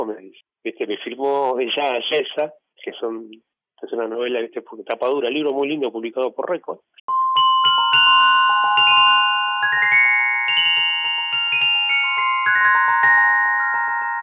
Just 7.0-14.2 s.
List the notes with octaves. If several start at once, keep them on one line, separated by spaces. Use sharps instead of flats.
C6
C6
C6 F#7
C6
F6 F#7
A#5
F#6 F7
C6
F#6
C6
G#5
G#5
F6 F7
C6 D#7
F7
F#6
C6
A#5
A#5
G#5 G#6
A#6
G#5
C7
G#5 C#7
G#5
A#5
A#5
A#5 F7
F#7
A#5 F7
A#5 F7
A#5
A#5 F7
A#5
F6 F7
A#5
D#7
G#5 F7
G#5
F6 C#7
C6
C6 C7
C6
F#6 G#6
A#6
C6 G#6
A#5
A#5
G#5 A#6
G#5
A#5
A#5
F6
A#5
A#5
A#5